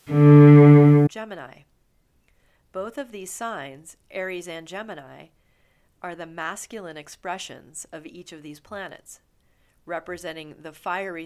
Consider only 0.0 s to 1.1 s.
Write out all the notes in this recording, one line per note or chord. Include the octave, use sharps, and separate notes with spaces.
D3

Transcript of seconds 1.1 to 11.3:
Gemini. Both of these signs, Aries and Gemini, are the masculine expressions of each of these planets representing the fiery